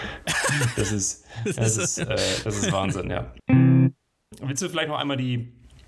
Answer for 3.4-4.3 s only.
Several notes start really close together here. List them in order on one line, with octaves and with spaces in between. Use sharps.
C4 C3 E3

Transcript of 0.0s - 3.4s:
das ist, das ist, äh, das ist Wahnsinn, ja.